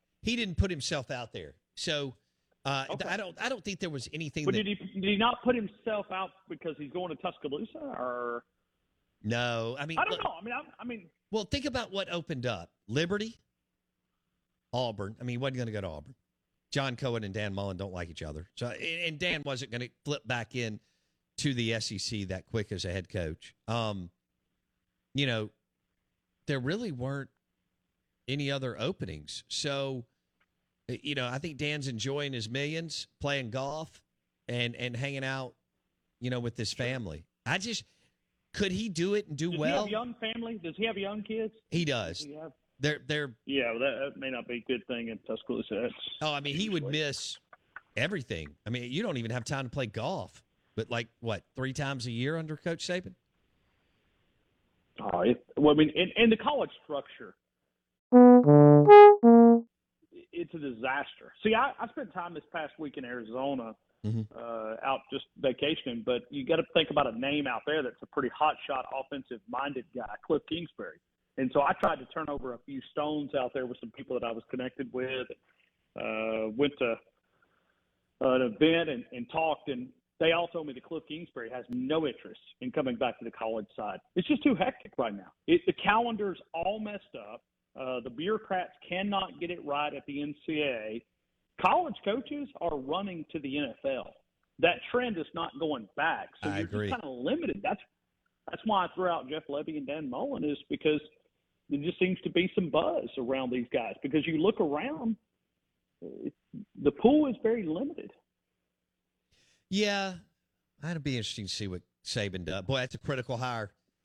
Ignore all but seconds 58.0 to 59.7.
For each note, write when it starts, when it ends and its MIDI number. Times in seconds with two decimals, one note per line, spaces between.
58.13 58.37 59
58.46 58.82 50
58.88 59.10 68
59.23 59.54 58